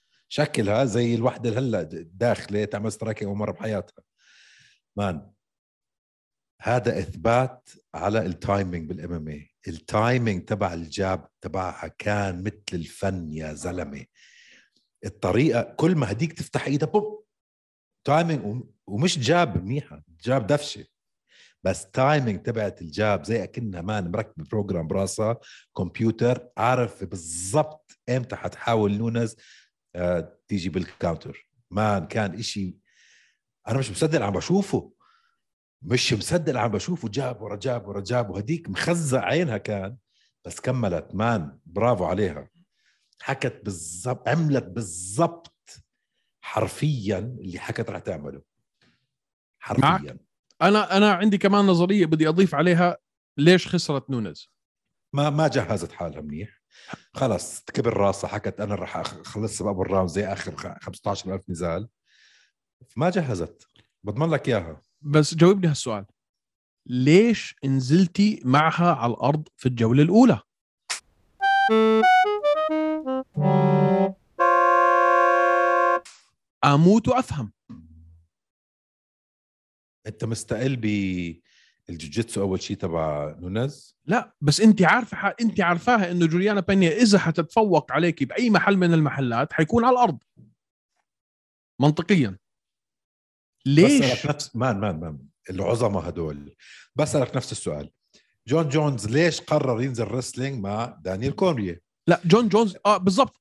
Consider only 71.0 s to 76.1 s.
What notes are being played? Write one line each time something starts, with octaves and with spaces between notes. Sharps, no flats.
G5
A3
F#5
G#4
D5
D#5
D#4
C4
D3 F#3 G3
F4 C5 C#5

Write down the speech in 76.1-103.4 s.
أموت وأفهم. أنت مستقل بالجوجيتسو أول شيء تبع نونز لا بس أنت عارفة ح... أنت عارفاها إنه جوليانا بينيا إذا حتتفوق عليك بأي محل من المحلات حيكون على الأرض. منطقيا. ليش؟ بسألك نفس man man man العظماء هدول. بسألك نفس السؤال. جون جونز ليش قرر ينزل wrestling مع دانيال كورميه لا جون جونز آه بالضبط.